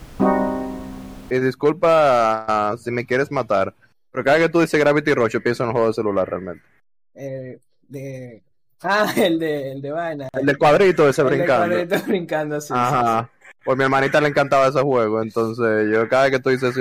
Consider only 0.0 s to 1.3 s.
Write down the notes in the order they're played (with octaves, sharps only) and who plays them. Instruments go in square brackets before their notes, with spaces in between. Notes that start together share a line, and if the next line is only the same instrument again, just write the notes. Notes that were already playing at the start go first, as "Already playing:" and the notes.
[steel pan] G3 C4 D#4 F#4